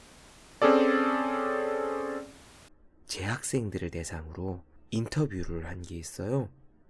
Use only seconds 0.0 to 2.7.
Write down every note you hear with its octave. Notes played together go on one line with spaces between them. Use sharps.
C4 C#4 G#4 A4 D5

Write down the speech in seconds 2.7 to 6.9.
재학생들을 대상으로 인터뷰를 한 게 있어요.